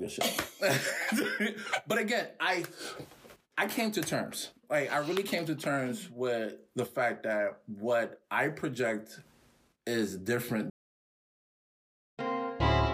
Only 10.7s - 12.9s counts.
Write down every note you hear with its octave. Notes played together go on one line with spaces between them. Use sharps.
A#3 C4
D1 F3 C4 C#4 E4 F#4 G#4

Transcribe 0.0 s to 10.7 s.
good shit. but again, I I came to terms. Like I really came to terms with the fact that what I project is different